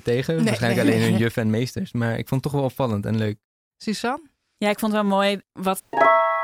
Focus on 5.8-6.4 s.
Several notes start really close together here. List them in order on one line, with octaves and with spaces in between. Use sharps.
A#5 G#5 E5 C#6